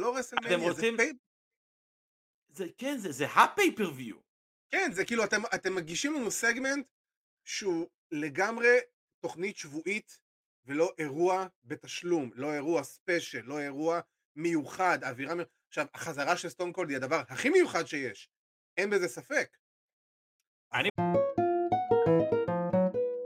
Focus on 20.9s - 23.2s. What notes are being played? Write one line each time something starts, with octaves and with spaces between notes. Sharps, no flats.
F3
C#5
F4
F#5
A#4
E3
D#5
A#4
F3
F#3
B4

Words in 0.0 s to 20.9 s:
לא רסלמניה, אתם רוצים- זה פי... זה, כן, זה, זה ה pay-per-view. כן, זה כאילו, אתם, אתם מגישים לנו סגמנט שהוא לגמרי תוכנית שבועית ולא אירוע בתשלום, לא אירוע special, לא אירוע מיוחד, אווירה מיוחדת. עכשיו, החזרה של סטון קולד היא הדבר הכי מיוחד שיש, אין בזה ספק. אני